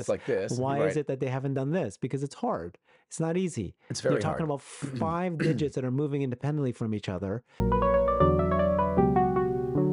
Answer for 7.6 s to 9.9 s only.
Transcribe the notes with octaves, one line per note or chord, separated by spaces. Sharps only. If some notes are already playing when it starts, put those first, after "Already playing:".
Already playing: A#1 A#2 F#3 A#4
B4
C#5
C#5
D5
E2 D3 F#3 D5
E5
C#5
D5
B4
C#2 B2 F#3 G4
F#4
F#4
D3 F#3